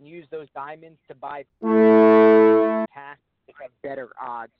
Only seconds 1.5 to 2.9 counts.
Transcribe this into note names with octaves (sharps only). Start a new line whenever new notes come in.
A3 E4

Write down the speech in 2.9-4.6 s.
packs that have better odds.